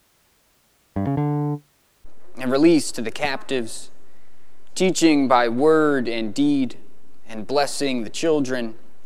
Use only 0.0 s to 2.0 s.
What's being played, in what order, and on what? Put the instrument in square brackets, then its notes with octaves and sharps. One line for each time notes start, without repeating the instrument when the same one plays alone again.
[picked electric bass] G2
C#3
D3